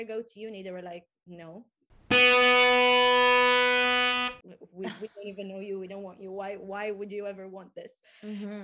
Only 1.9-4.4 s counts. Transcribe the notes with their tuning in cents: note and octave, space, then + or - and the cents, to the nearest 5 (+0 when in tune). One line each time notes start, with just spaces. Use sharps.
B3 +10